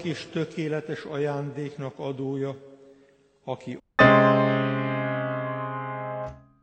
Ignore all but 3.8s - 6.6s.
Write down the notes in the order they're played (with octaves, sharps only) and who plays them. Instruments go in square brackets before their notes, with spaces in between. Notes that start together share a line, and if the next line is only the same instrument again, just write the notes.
[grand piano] C3 G#3 C4 C#4 D#6 A6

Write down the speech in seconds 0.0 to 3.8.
és tökéletes ajándéknak adója, aki